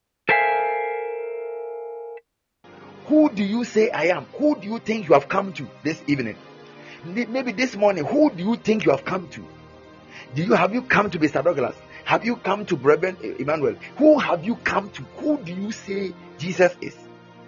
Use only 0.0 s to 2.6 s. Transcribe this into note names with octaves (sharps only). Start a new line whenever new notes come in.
A4 A#4 C5 E5 F5 G#5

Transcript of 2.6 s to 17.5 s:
Who do you say I am? Who do you think you have come to this evening? Maybe this morning, who do you think you have come to? Do you have you come to Mr. Douglas? Have you come to Reverend Emmanuel? Who have you come to? Who do you say Jesus is?